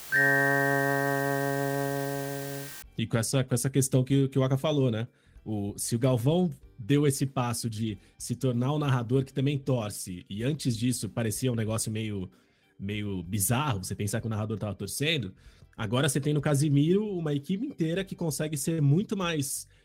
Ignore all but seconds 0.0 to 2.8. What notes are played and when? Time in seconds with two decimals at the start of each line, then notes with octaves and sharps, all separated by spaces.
0.12 C#3 G6 A6 A#6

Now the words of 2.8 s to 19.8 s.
E com essa, com essa questão que, que o Aka falou, né? O, se o Galvão deu esse passo de se tornar um narrador que também torce, e antes disso parecia um negócio meio, meio bizarro, você pensar que o narrador estava torcendo, agora você tem no Casimiro uma equipe inteira que consegue ser muito mais